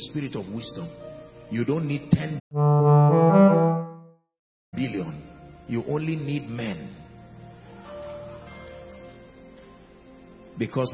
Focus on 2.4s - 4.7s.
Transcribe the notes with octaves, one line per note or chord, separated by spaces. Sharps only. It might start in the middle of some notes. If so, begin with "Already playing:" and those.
D3
D3
E3
G3
E3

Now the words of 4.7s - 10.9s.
billion. You only need men. Because